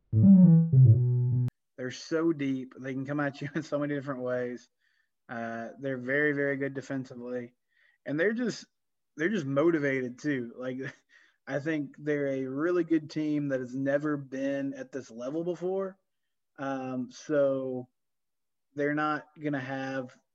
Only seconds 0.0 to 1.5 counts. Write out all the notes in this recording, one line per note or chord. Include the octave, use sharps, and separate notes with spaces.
A2
G3
F#3
E3
C3
A2
B2
B2